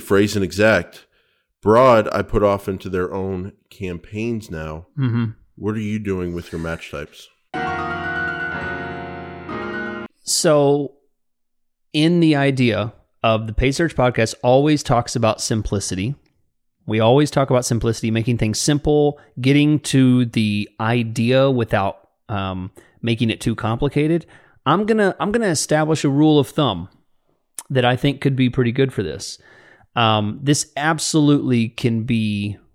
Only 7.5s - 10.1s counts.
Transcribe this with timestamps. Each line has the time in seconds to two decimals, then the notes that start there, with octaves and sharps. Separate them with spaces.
7.54 F2 D#3 A#3 F#5
7.67 C#6
7.78 D#6
7.90 F6
8.04 F#6
8.16 F#6
8.28 F6
8.40 F#6
8.52 F2 C#3 F#3 A#3
8.61 F#6
9.49 A#2 G#3 D#4 D#6
9.62 F6
9.73 F#6
9.86 F6